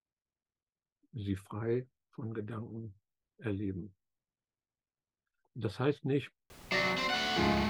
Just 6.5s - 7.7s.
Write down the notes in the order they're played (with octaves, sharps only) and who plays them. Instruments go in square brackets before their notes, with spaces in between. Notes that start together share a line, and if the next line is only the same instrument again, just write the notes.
[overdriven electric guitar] C3 F#3 [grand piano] D5 A#6
[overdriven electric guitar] C4
A3 F#5
[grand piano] C#2 G#2 F3 [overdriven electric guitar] G#3 A3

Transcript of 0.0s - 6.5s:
Sie frei von Gedanken erleben. Das heißt nicht,